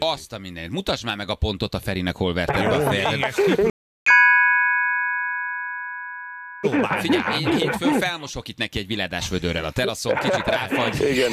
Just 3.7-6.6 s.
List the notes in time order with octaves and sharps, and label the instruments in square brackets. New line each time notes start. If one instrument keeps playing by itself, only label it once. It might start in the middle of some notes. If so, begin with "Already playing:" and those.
[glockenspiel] B5 F#6 G#6 C#7 D#7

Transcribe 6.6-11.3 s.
Figyelj, én hétfőn felmosok itt neki egy viledás vödörrel a teraszon, kicsit ráfagy. Igen.